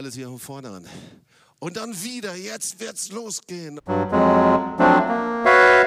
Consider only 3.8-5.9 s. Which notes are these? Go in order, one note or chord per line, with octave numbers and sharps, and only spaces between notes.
G2 F#3
F2 F#3 G#3
F3 F#3 A3 C4 D4
A#3
F#4 B4 C#5 E5 F5